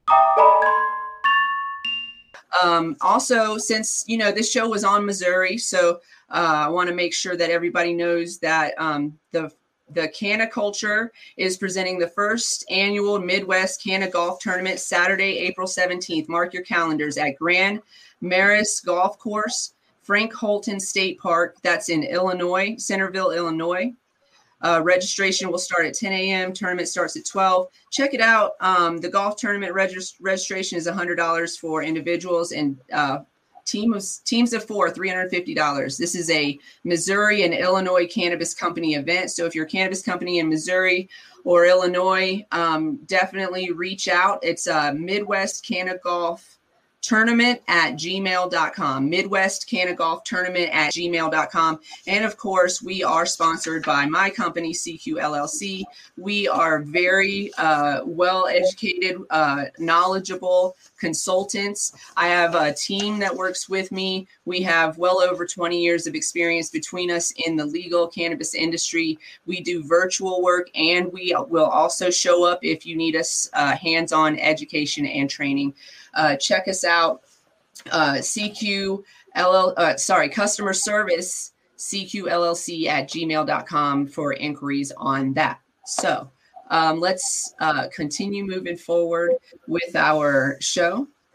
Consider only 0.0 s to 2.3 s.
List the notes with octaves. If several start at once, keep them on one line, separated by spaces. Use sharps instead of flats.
E5 G5 A#5 D6 D#6
A4 D5 D#5 G#5 A#5 B5
C6 G#6
C#6 A6 F7
F7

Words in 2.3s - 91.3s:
Um, also, since you know this show was on Missouri, so uh, I want to make sure that everybody knows that um, the the Canna Culture is presenting the first annual Midwest Canna Golf Tournament Saturday, April 17th. Mark your calendars at Grand Marais Golf Course, Frank Holten State Park. That's in Illinois, Centerville, Illinois. Uh, registration will start at 10 a.m. Tournament starts at 12. Check it out. Um, the golf tournament regist- registration is $100 for individuals and uh, team of teams of four, $350. This is a Missouri and Illinois cannabis company event. So if you're a cannabis company in Missouri or Illinois, um, definitely reach out. It's a Midwest Canna Golf tournament at gmail.com midwest canna golf tournament at gmail.com and of course we are sponsored by my company cq llc we are very uh, well educated uh, knowledgeable consultants. I have a team that works with me. We have well over 20 years of experience between us in the legal cannabis industry. We do virtual work and we will also show up if you need us uh, hands-on education and training uh, check us out uh, CQ LL, uh, sorry, customer service CQLLC at gmail.com for inquiries on that. So um, let's uh, continue moving forward with our show.